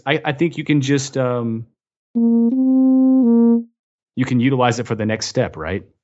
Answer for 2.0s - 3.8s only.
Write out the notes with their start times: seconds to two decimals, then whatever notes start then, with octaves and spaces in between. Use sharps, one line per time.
2.15 A#3
2.51 C4
3.23 A#3